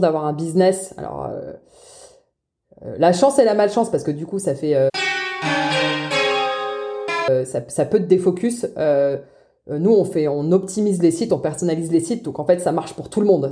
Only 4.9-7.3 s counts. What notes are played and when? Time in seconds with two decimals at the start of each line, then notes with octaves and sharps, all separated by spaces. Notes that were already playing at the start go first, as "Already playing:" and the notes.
4.94 F#4 G4
5.42 D3 C#4
5.68 D3 A#4 C5
6.11 C4 G#4 C#5
7.08 E4